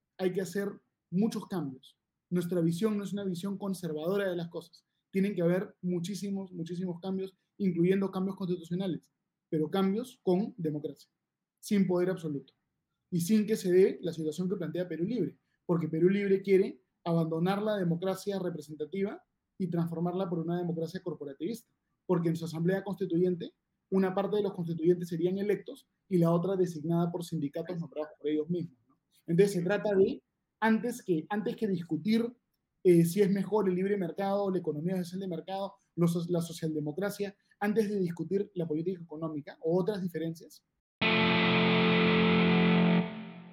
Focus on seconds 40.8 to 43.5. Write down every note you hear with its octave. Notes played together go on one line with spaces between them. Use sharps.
F3 A3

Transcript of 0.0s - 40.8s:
Hay que hacer muchos cambios. Nuestra visión no es una visión conservadora de las cosas. Tienen que haber muchísimos, muchísimos cambios, incluyendo cambios constitucionales, pero cambios con democracia, sin poder absoluto y sin que se dé la situación que plantea Perú Libre, porque Perú Libre quiere abandonar la democracia representativa y transformarla por una democracia corporativista, porque en su asamblea constituyente una parte de los constituyentes serían electos y la otra designada por sindicatos nombrados por ellos mismos. Entonces se trata de, antes que, antes que discutir eh, si es mejor el libre mercado, la economía social de mercado, los, la socialdemocracia, antes de discutir la política económica o otras diferencias,